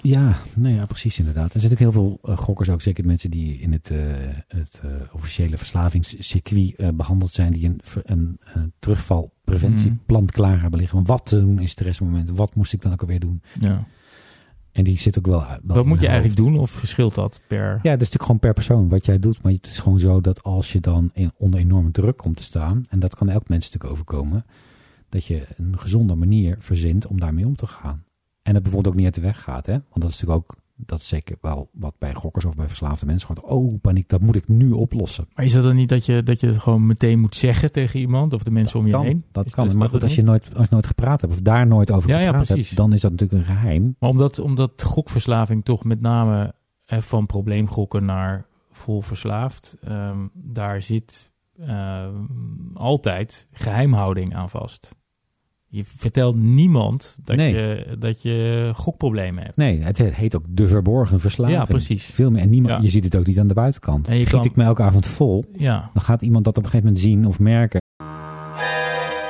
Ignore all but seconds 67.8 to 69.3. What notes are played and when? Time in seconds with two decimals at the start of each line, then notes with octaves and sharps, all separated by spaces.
68.00 D#2
68.58 B4 C5 D#5 F5 G5 G#5 G#6 A6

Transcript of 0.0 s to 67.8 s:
ja, nou ja, precies inderdaad. Er zitten ook heel veel eh, gokkers, ook zeker mensen die in het, eh, het eh, officiële verslavingscircuit eh, behandeld zijn, die een, een, terugvalpreventieplan klaar hebben liggen. Van wat te doen in stressmomenten, wat moest ik dan ook alweer doen? Ja. En die zit ook wel. wel Wat in moet je eigenlijk doen of verschilt dat per... Ja, dat is natuurlijk gewoon per persoon wat jij doet. Maar het is gewoon zo dat als je dan in, onder enorme druk komt te staan, en dat kan elk mens natuurlijk overkomen, dat je een gezonde manier verzint om daarmee om te gaan. En dat bijvoorbeeld ook niet uit de weg gaat, hè? Want dat is natuurlijk ook, dat is zeker wel wat bij gokkers of bij verslaafde mensen wordt. Oh, paniek, dat moet ik nu oplossen. Maar is dat dan niet dat je, dat je het gewoon meteen moet zeggen tegen iemand of de mensen om je kan, heen? Dat Is- kan. maar dat goed, het als je, nooit, als je nooit gepraat hebt of daar nooit over Ja, gepraat hebt, dan is dat natuurlijk een geheim. Maar omdat, omdat gokverslaving toch met name eh, van probleemgokken naar vol verslaafd, ehm, daar zit ehm, altijd geheimhouding aan vast. Je vertelt niemand dat, Nee. je, dat je gokproblemen hebt. Nee, het heet ook de verborgen verslaving. Ja, precies. Veel meer. En niemand, Ja. je ziet het ook niet aan de buitenkant. En je Giet kan- ik me elke avond vol, Ja, dan gaat iemand dat op een gegeven moment zien of merken.